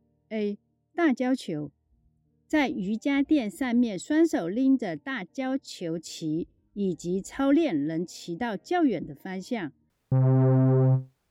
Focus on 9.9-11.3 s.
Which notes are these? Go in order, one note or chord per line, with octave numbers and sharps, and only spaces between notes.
C3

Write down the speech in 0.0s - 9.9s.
：A. 大胶球，在瑜伽垫上面双手拎着大胶球骑，以及操练能骑到较远的方向。